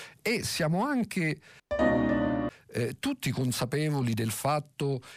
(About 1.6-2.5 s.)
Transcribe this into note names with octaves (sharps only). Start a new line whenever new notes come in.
D5
C#2 B2 G#3 C#4 D#4 D#5
D4 D5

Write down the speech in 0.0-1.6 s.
e siamo anche